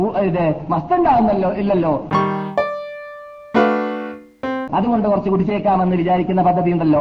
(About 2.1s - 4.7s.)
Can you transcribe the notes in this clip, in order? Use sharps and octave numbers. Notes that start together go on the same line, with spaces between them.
D#3 G3 C#6
D5
A3 D4 F#4 B4 F5
C4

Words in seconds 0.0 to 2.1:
ഇത് മസ്തുണ്ടാവുന്നല്ലോ ഇല്ലല്ലോ.